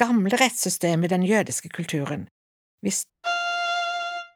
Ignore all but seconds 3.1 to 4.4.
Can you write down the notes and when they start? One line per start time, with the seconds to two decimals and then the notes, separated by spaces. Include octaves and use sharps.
3.25 F5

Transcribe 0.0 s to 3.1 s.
gamle rettssystemet i den jødiske kulturen, hvis